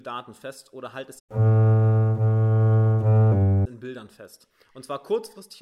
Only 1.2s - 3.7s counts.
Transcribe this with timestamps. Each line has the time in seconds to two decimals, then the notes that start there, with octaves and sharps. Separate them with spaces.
1.33 A2
2.19 A2
3.03 A2
3.31 G2